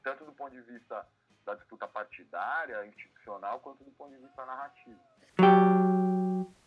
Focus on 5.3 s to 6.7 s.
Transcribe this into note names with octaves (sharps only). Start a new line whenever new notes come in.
F#3 G4